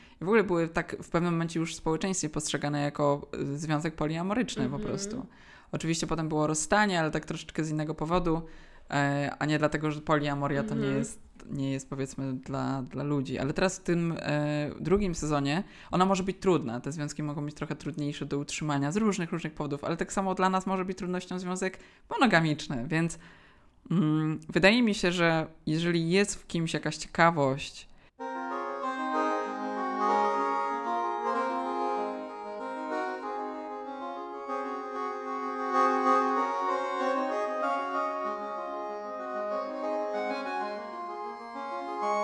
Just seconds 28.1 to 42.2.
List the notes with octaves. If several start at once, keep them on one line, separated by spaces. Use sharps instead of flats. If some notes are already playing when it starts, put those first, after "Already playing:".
C4 A#4
F4
G#4 C#5
C4
C4 C5
D#4
G#4 A#4
C4
G#3
C4
F#4
G#3
G#4
C#4 A#4
G#4
C#4
G#4
A#3
F4
G#4
A#3
C5
C4 A#4
F4
G#4
C4
G#3
D#4
G#4
G#3
C4 A#4
D#4
F#4 A#4
C4
C4 G#4
D#4
G#4
C4
C#4
F4
G#4
C#4
C4 G#4
F#4
C4
F#4
C4
F#4
C4
F#4
C4 G#4
F#4
C4 G#4
F#4
C#4 A#4
F#4
C#4 C5
F#4
C4 C#5
D#4
G#4 D#5
C4
C#4 F5
F#4
C#4 D#5
F#4
G#3
C#4
F4
G#4
G#3
C4
F#4
G#3
C4 C#5
D#4
C#5
G#4 D#5
C4
G#3 F#5
C#4 G#5
F#4 G#5
G#3 C6
A#3
F4
G#4
A#3
A#3
C#4
F4
G#4
G#3 C#6